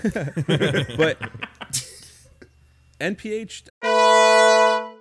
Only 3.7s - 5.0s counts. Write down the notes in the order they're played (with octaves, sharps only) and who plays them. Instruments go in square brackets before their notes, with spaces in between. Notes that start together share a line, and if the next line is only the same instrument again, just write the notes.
[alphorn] A3 [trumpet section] B4